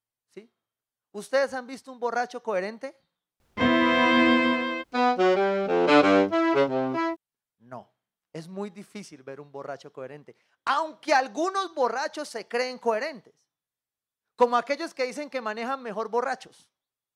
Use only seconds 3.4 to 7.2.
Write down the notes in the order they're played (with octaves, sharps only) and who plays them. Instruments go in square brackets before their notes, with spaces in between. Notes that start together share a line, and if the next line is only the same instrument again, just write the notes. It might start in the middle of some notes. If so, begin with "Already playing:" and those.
[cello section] B3 E4 [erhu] C5
[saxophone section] B3
F#3
G3
F2
D3
G2
E4
C#3
C3
E4